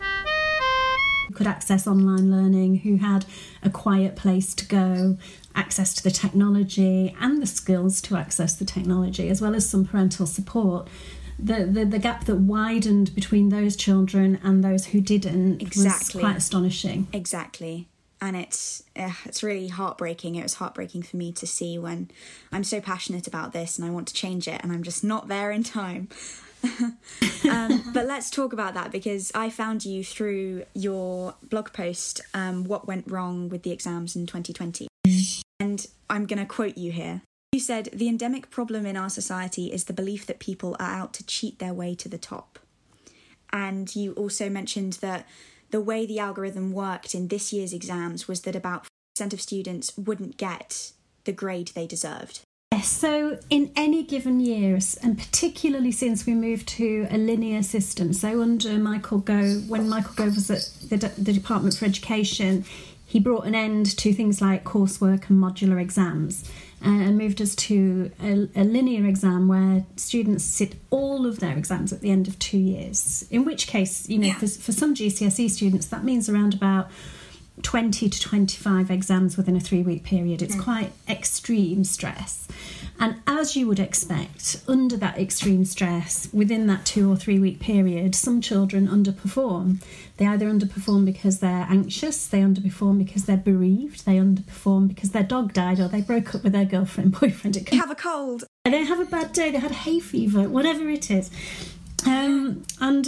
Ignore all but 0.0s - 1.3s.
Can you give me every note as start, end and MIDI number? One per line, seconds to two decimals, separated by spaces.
0.02 0.20 67
0.26 0.56 75
0.60 0.95 72
0.97 1.22 85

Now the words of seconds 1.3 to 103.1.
could access online learning, who had a quiet place to go, access to the technology, and the skills to access the technology, as well as some parental support the, the, the gap that widened between those children and those who didn't exactly. was quite astonishing. Exactly. And it's uh, it's really heartbreaking. It was heartbreaking for me to see when I'm so passionate about this and I want to change it, and I'm just not there in time. um, but let's talk about that because I found you through your blog post, um, What Went Wrong with the Exams in 2020. And I'm going to quote you here. You said the endemic problem in our society is the belief that people are out to cheat their way to the top. And you also mentioned that the way the algorithm worked in this year's exams was that about 4% of students wouldn't get the grade they deserved. Yes, so in any given year, and particularly since we moved to a linear system, so under Michael Gove, when Michael Gove was at the, the Department for Education, he brought an end to things like coursework and modular exams and moved us to a, a, linear exam where students sit all of their exams at the end of two years. In which case, you know, yeah. for, for some GCSE students, that means around about 20 to 25 exams within a three week period. It's mm. quite extreme stress. And as you would expect, under that extreme stress, within that two or three week period, some children underperform. They either underperform because they're anxious, they underperform because they're bereaved, they underperform because their dog died, or they broke up with their girlfriend, boyfriend. It can have a cold. They have a bad day, they had hay fever, whatever it is. Um, and